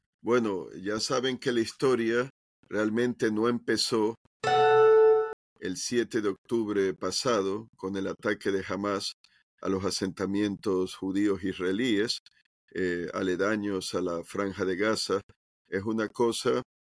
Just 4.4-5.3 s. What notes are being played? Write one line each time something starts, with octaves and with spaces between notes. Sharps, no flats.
A4 F#5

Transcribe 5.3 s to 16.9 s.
el 7 de octubre pasado con el ataque de Hamas a los asentamientos judíos israelíes eh, aledaños a la franja de Gaza es una cosa